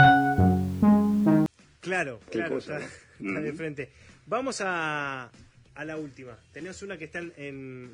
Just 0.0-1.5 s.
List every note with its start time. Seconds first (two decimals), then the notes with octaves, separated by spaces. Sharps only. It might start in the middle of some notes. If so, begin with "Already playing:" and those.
Already playing: C#3 F#5
0.38 F#2
0.82 G#3
1.26 D#3